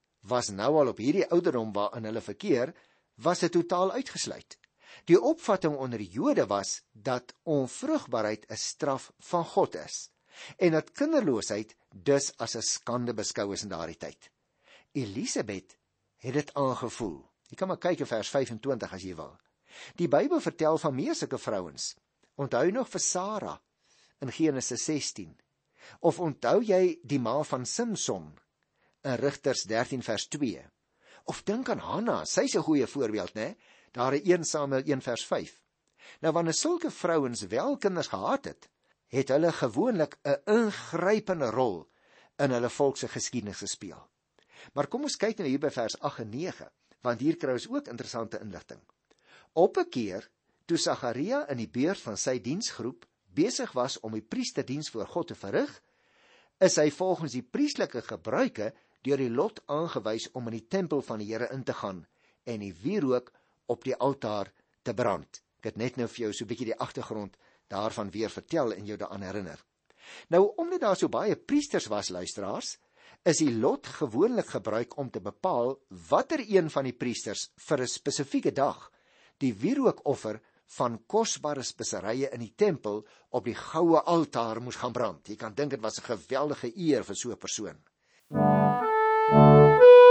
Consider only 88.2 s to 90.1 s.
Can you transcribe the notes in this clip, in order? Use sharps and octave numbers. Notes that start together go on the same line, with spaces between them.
G2 D3 A3 B3
A4
D2 D3 A3
B4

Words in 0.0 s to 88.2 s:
was nou al op hierdie ouderdom waarin hulle verkeer, was dit totaal uitgesluit. Die opvatting onder die Jode was dat onvrugbaarheid 'n straf van God is en dat kinderloosheid dus as 'n skande beskou is in daardie tyd. Elisabet het dit aangevoel. Jy kan maar kyk in vers 25 as jy wil. Die Bybel vertel van meer sulke vrouens. Onthou nog vir Sara in Genesis 16. Of onthou jy die ma van Samson in Rigters 13 vers 2. Of dink aan Hanna, sy's 'n goeie voorbeeld, né? Daar in 1 Samuel 1 vers 5. Nou wanneer sulke vrouens wel kinders gehad het, het hulle gewoonlik 'n ingrypende rol in hulle volk se geskiedenis gespeel. Maar kom ons kyk nou hier by vers 8 en 9, want hier kry ons ook interessante inligting. Op 'n keer toe Sagaria in die beurt van sy diensgroep besig was om die priesterdiens voor God te verrig, is hy volgens die priestelike gebruike deur die lot aangewys om in die tempel van die Here in te gaan en die wierook op die altaar te brand. Ek het net nou vir jou so 'n bietjie die agtergrond daarvan weer vertel en jou daaraan herinner. Nou omdat daar so baie priesters was luisteraars, is die lot gewoonlik gebruik om te bepaal watter een van die priesters vir 'n spesifieke dag die wierookoffer van kosbare speserye in die tempel op die goue altaar moes gaan brand. Jy kan dink dit was 'n geweldige eer vir so 'n persoon.